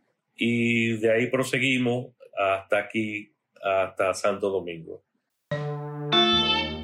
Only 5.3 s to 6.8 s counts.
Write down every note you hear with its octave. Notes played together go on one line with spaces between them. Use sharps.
D3 D5
A3 F4 A4
D#2